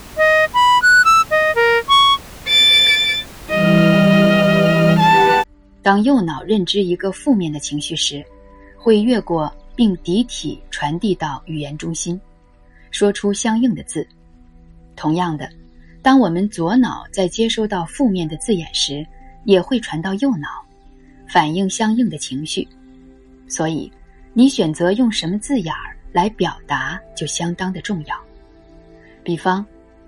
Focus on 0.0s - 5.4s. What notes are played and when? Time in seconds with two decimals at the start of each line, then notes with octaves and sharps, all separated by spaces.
0.17 D#5
0.54 B5
0.82 F#6
1.05 E6
1.31 D#5
1.55 A#4
1.89 C#6
2.49 A6 D7
3.50 E3 G3 D#5 F6
5.00 G4 B4 F#5 A5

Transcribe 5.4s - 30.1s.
当右脑认知一个负面的情绪时，会越过并抵体传递到语言中心，说出相应的字。同样的，当我们左脑在接收到负面的字眼时，也会传到右脑，反映相应的情绪。所以，你选择用什么字眼儿来表达，就相当的重要。比方，